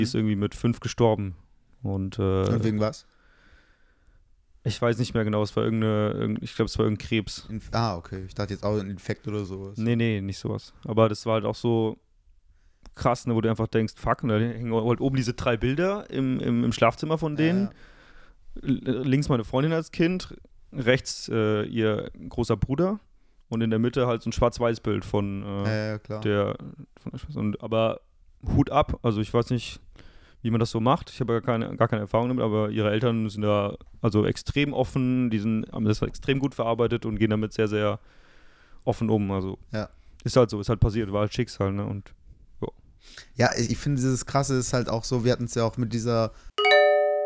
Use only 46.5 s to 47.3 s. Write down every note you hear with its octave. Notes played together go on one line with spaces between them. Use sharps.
G#4
F#5
D5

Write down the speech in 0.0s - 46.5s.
ist irgendwie mit fünf gestorben. Und, äh, Und wegen was? ich weiß nicht mehr genau, es war irgendeine, irgend- ich glaube, es war irgendein Krebs. Inf ah, okay. Ich dachte jetzt auch ein Infekt oder sowas. Nee, nee, nicht sowas. Aber das war halt auch so krass, ne, wo du einfach denkst, fuck, und da hängen halt oben diese drei Bilder im, im, im Schlafzimmer von denen. L- Links meine Freundin als Kind, rechts äh, ihr großer Bruder und in der Mitte halt so ein Schwarz-Weiß-Bild von, Ja, äh, ja, ja, klar. der, von. Und, aber Hut ab, also ich weiß nicht, wie man das so macht. Ich habe gar keine, gar keine Erfahrung damit, aber ihre Eltern sind da also extrem offen, die sind, haben das extrem gut verarbeitet und gehen damit sehr, sehr offen um. Also Ja. ist halt so, ist halt passiert, war halt Schicksal, ne? Und Ja, ich finde, dieses Krasse ist halt auch so, wir hatten es ja auch mit dieser,